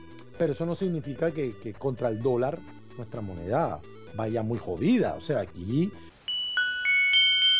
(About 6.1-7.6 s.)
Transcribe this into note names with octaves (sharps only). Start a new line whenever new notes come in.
F#7
F#6
C#7
G7
G7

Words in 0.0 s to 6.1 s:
Pero eso no significa que contra el dólar nuestra moneda vaya muy jodida. O sea, aquí